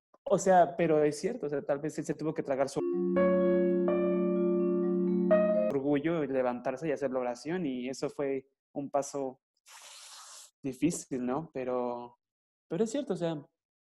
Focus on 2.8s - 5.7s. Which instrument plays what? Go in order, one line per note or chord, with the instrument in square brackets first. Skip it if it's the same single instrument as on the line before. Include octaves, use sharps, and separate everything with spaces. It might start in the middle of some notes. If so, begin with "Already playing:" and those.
Already playing: [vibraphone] C#4 F4
F#3
[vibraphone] A3 [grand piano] C#5
[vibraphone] F4
C#4
[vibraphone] F#3 [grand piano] D5
[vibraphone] A3
F4
C#4
F#3
A3
[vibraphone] E4 [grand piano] D#5
[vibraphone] C5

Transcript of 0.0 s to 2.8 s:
o sea, pero es cierto, o sea, tal vez él se tuvo que tragar su